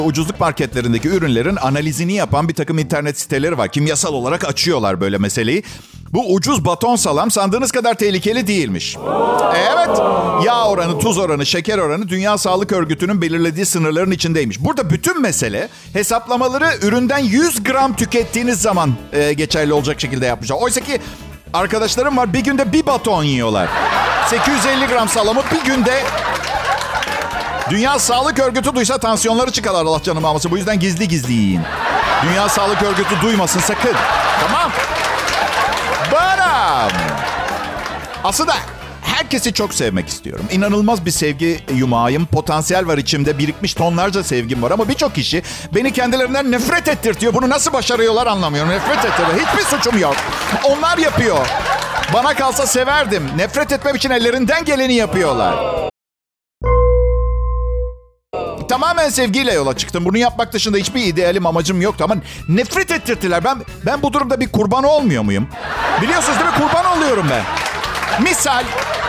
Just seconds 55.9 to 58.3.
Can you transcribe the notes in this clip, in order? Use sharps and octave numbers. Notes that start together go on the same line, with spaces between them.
A#1 B4 C6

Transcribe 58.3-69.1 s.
Tamamen sevgiyle yola çıktım. Bunu yapmak dışında hiçbir idealim, amacım yoktu. Ama nefret ettirdiler. Ben ben bu durumda bir kurban olmuyor muyum? Biliyorsunuz değil mi? Kurban oluyorum ben. Misal